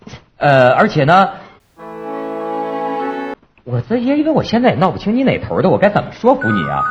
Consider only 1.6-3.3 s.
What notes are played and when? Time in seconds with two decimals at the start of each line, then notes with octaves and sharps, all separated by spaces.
1.77 E3 A3 E4
2.07 C#4
2.37 C#4
2.97 F#3 B3 F#4 A4